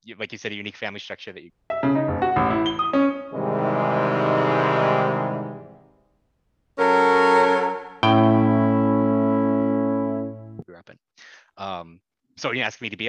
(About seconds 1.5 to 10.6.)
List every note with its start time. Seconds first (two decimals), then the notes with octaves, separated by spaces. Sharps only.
1.70 E5
1.83 C#3
1.95 D#4
2.08 F#1
2.22 F#4
2.36 A1
2.50 E4
2.66 G7
2.79 D#6
2.93 C#4
3.33 G#2 C3 D#3 E3 G3 G#3
6.79 F#3 C#4 A4 A#4
8.03 A2 A3 C#4 E4 G5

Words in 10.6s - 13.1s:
grew up in. Um, so when you asked me to be